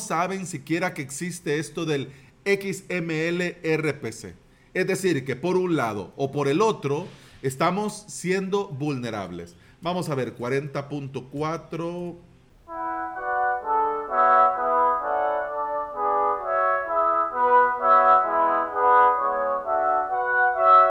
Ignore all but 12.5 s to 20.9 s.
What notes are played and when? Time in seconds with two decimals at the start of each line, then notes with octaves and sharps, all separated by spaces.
12.69 E4 B4 F#5
13.16 F#4 B4 D5 F#5
13.62 G#3 D4 A4
14.08 B3 F#4 C#5 E5
14.55 B3 E4 G#4 B4
15.00 C#4 E4 A4 D5 F#5
15.47 D4 A4 D5
15.93 B3 D4 G#4 B4 D5
16.39 F#4 C#5 E5
16.86 E4 G#4 B4 E5
17.32 B3 F#4 B4
17.78 B3 F#4 C#5 E5
18.24 G#3 B3 E4
18.71 D4 G#4 B4 F#5
19.17 G#3 B3 E4 G#4 C#5
19.64 D4 F#4 A4 E5
20.09 F#4 B4 F#5
20.56 F#4 C#5 E5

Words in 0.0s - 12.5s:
saben siquiera que existe esto del XML RPC. Es decir, que por un lado o por el otro estamos siendo vulnerables. Vamos a ver, 40.4